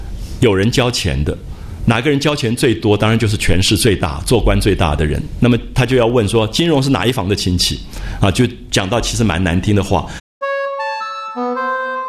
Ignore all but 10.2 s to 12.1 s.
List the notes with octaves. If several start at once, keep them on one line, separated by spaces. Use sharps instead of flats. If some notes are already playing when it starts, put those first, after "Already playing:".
C#5
A5
E6
B3
C5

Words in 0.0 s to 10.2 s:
有人交钱的，哪个人交钱最多？当然就是权势最大、做官最大的人。那么他就要问说：“金融是哪一房的亲戚？”啊，就讲到其实蛮难听的话。